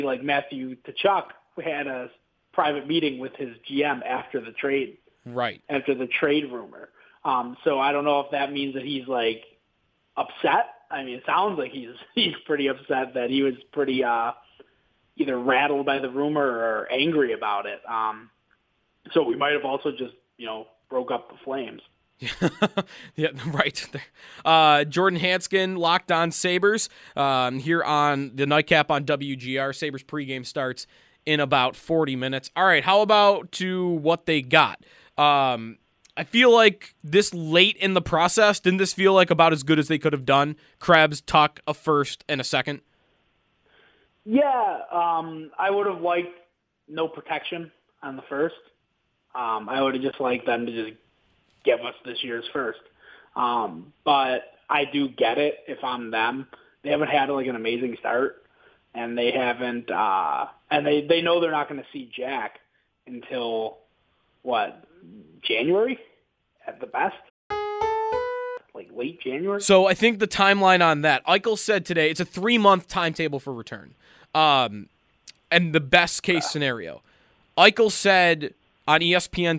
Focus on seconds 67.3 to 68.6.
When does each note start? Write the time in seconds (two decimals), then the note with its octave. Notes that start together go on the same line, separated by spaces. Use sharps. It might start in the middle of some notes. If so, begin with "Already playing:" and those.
67.50 G#4
67.81 A4
68.12 B4